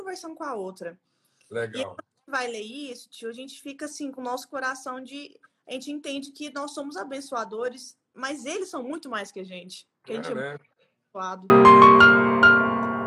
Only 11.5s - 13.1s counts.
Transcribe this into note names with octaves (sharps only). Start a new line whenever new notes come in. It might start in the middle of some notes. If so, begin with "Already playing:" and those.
Already playing: C3 G3 A#3 D#6
C6
C#6
F6
F6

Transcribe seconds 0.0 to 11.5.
conversando com a outra. Legal. E quando a gente vai ler isso, tio, a gente fica assim com o nosso coração de. A gente entende que nós somos abençoadores, mas eles são muito mais que a gente. Que a gente é, é né? muito abençoado